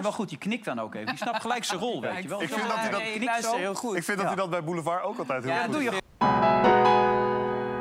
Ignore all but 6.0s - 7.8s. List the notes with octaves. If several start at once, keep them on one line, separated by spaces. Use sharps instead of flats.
C#2 B2 F#3 G#5 B5
E5 G#5
B2 G#3 B3 F#5 A#5
G#5 B5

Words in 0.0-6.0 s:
wel goed. Die knikt dan ook even. Die snapt gelijk zijn rol, weet je wel. Ik vind dat hij dat- eh, Nee, knikt zo. heel goed. Ik vind dat hij dat bij Boulevard ook altijd heel Ja, goed doe je doet.